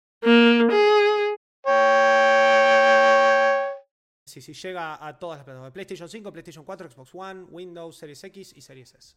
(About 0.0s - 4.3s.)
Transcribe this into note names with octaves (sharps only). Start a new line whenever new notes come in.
A#3
G#4
C#5 G5